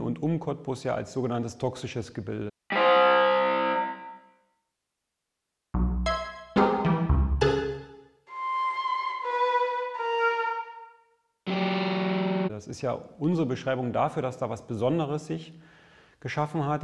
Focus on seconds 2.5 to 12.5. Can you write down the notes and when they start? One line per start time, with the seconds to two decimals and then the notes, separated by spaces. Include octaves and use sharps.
2.72 G3 C5
5.74 B1
6.06 E5 C6 G#6
6.56 G#3 B3 C4 G4 G#4 A#4
6.85 E3 G3
7.09 C#2
7.41 C#3 G#4 A4 G#5 A5 F#6
8.32 C6
9.22 B4
9.98 A#4
11.47 F#3 G4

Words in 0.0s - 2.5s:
und um Cottbus ja als sogenanntes toxisches Gebilde.